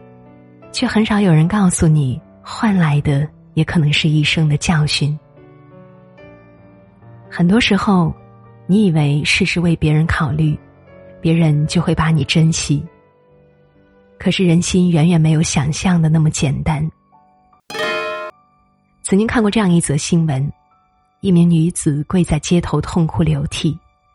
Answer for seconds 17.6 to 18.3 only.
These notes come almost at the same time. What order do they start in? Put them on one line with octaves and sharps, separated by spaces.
G#5 A4 D#5 F4